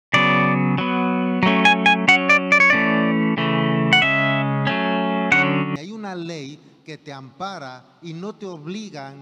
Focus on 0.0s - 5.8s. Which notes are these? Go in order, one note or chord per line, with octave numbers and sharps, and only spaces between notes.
C#3 F#3 B3 D5
F#3 B3
F#3 A3 C#4
G#5
G#5
F#3 C#4 F#5
D5
D5
C#5
E3 A3 C#4 D5
C#3 E3 A3
F#5
C#3 G#3 C#4 E5
F#3 A3 C#4
D3 F#3 C#4 F#5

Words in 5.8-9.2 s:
hay una ley que te ampara y no te obligan,